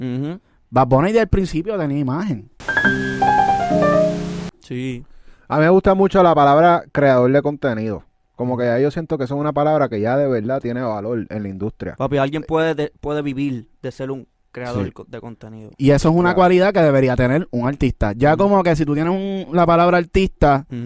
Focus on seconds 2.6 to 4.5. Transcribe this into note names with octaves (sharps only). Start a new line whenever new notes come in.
G6
G#6
C3 G3 G6
G5
G#5
G5
G5
F5
D3 F3 G#3 D#5
D5
D#5